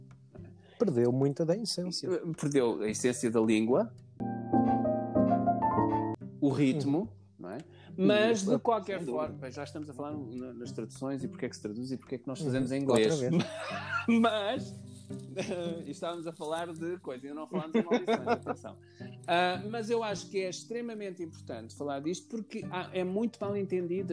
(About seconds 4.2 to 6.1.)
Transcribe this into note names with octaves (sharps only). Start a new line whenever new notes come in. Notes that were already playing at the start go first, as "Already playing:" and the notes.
Already playing: A#2 G3 C4 G5
A#2 A3 C4 G5
G5
D#5
A#2 G3 C4 D#5
F5
F5
A5
C6
A2 A3 D4 A#5
A5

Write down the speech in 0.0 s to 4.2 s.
Perdeu muita da essência. Perdeu a essência da língua,